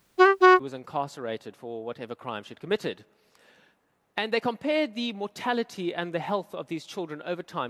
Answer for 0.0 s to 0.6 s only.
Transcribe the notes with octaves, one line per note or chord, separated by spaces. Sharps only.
F#4
G4
F#4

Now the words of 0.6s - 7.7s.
was incarcerated for whatever crime she'd committed. And they compared the mortality and the health of these children over time.